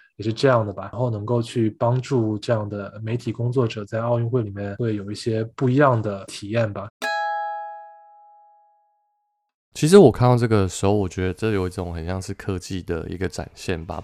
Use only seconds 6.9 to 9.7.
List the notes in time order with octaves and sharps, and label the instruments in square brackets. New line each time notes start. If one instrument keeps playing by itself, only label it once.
[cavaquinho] E5 G#5